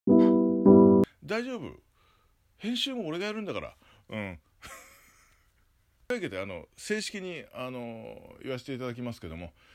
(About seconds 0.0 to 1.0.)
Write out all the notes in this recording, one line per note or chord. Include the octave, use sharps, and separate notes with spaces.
G3 B3 E4
G3 B3 E4